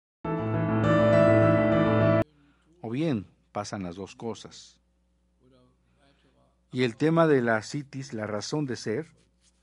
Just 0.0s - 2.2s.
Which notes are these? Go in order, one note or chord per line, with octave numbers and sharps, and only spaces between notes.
E3 A4
A2
E3
A2
E3 D5
A2
E3 E5
A2
E3 E5
A2
E3 D5
A2
E3 E4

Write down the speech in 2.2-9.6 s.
o bien pasan las dos cosas. Y el tema de la citis, la razón de ser,